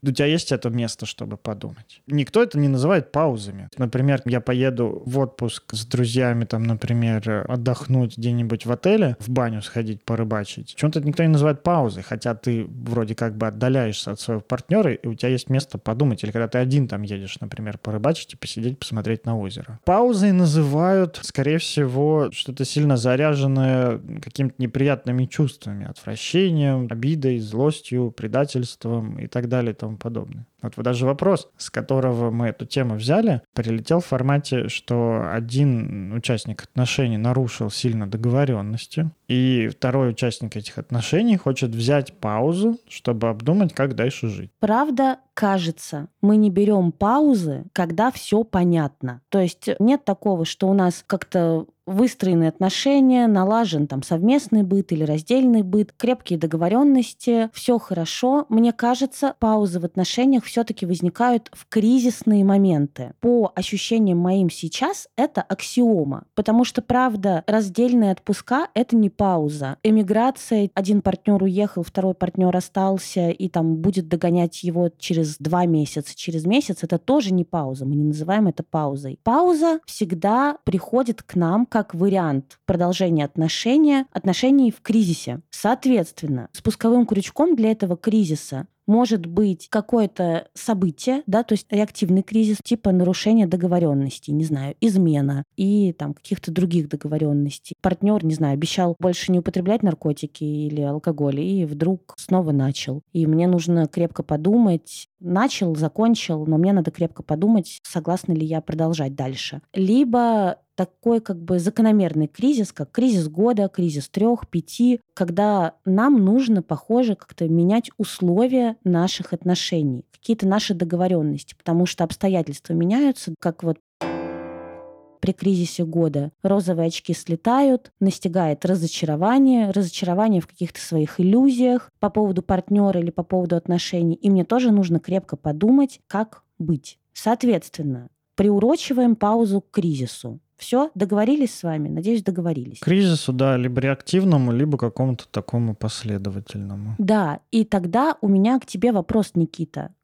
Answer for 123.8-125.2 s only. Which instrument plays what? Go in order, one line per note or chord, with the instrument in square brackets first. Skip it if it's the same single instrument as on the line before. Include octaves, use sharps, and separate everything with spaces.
[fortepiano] F2 E3 [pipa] D3 E4 [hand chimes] C5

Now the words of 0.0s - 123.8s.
У тебя есть это место, чтобы подумать. Никто это не называет паузами. Например, я поеду в отпуск с друзьями, там, например, отдохнуть где-нибудь в отеле, в баню сходить, порыбачить. Почему-то это никто не называет паузой, хотя ты вроде как бы отдаляешься от своего партнера, и у тебя есть место подумать. Или когда ты один там едешь, например, порыбачить и посидеть, посмотреть на озеро. Паузой называют, скорее всего, что-то сильно заряженное какими-то неприятными чувствами, отвращением, обидой, злостью, предательством и так далее и тому подобное. Вот даже вопрос, с которого мы эту тему взяли, прилетел в формате, что один участник отношений нарушил сильно договоренности, и второй участник этих отношений хочет взять паузу, чтобы обдумать, как дальше жить. Правда, кажется, мы не берем паузы, когда все понятно. То есть нет такого, что у нас как-то выстроены отношения, налажен там совместный быт или раздельный быт, крепкие договоренности, все хорошо. Мне кажется, паузы в отношениях все-таки возникают в кризисные моменты. По ощущениям моим сейчас это аксиома, потому что, правда, раздельные отпуска— это не пауза. Эмиграция, один партнер уехал, второй партнер остался, и там будет догонять его через два месяца, через месяц, это тоже не пауза, мы не называем это паузой. Пауза всегда приходит к нам как вариант продолжения отношения, отношений в кризисе. Соответственно, спусковым крючком для этого кризиса может быть какое-то событие, да, то есть реактивный кризис типа нарушения договоренности, не знаю, измена и там каких-то других договоренностей. Партнер, не знаю, обещал больше не употреблять наркотики или алкоголь, и вдруг снова начал. И мне нужно крепко подумать, начал, закончил, но мне надо крепко подумать, согласна ли я продолжать дальше. Либо такой как бы закономерный кризис, как кризис года, кризис трех, пяти, когда нам нужно, похоже, как-то менять условия наших отношений, какие-то наши договоренности, потому что обстоятельства меняются, как вот